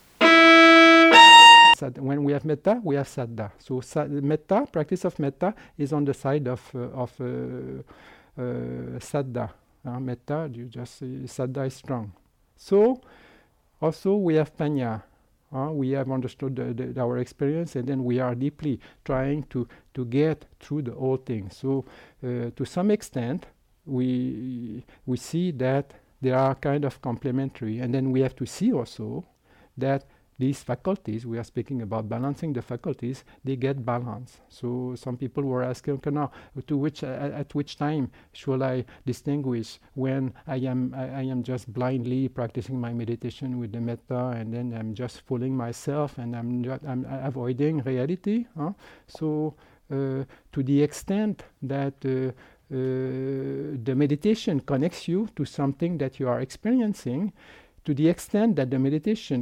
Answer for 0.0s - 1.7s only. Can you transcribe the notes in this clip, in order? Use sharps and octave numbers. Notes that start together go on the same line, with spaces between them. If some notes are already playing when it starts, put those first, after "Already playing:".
E4
A#5